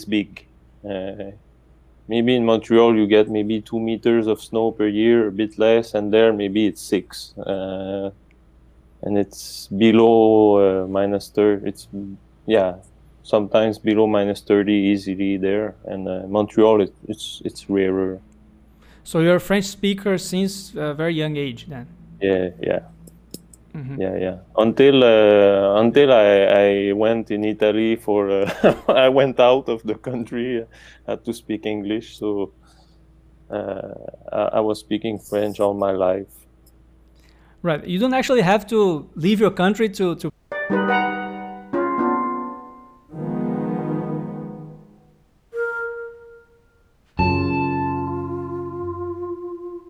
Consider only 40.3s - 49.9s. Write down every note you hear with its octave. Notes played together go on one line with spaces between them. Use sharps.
D5
G3 D#4 B4
B4 F#5 A#5
C#4 F4
B3 D4 F4
D#3 F3 G#3 B3
A#4
F#2 C#3 F4 A5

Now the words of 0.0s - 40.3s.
big. Uh, maybe in Montreal you get maybe two meters of snow per year, a bit less, and there maybe it's six, uh, and it's below uh, minus thirty. It's yeah, sometimes below minus thirty easily there, and Montreal it, it's it's rarer. So you're a French speaker since a very young age, then. Yeah, yeah, mm-hmm. yeah, yeah. Until uh, until I, I went in Italy for uh, I went out of the country, I had to speak English, so uh, I, I was speaking French all my life. Right. You don't actually have to leave your country to, to